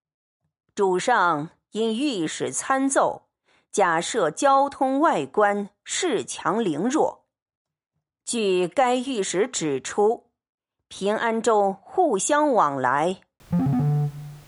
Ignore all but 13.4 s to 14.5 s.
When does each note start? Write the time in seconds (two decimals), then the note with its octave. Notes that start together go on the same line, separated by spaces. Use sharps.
13.52 F3
13.59 C4
13.66 C#3
13.72 B3
13.79 D3